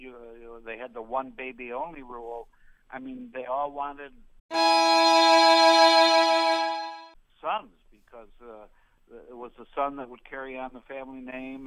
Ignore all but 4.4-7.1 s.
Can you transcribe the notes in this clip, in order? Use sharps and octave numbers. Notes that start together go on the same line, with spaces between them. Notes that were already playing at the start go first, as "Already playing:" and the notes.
E4 G#5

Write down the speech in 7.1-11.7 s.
sons because uh, it was the son that would carry on the family name